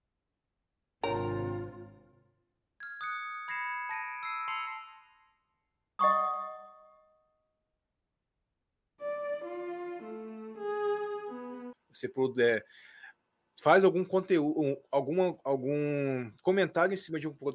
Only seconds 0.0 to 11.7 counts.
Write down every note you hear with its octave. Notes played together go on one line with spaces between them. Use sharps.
G#1 C3 D4 F4 A#4 C#5
F6 G#6
D#6 F#6 C#7
B5 G#6 A#6 C7 C#7 E7
A5 A#6 D7 D#7
E6 C7 D#7
A5 C6 C7 C#7 F7
D#5 F#5 C#6 D#6
D5
F4
A3
G#4
B3